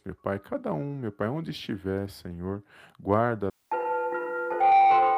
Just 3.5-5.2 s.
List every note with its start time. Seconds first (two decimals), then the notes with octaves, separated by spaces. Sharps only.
3.71 F4 B4 A5
4.12 F4 B4
4.50 F4 A4 C5 A5
4.60 G5
4.71 G5
4.81 B5
4.90 F4 A4 C5 C6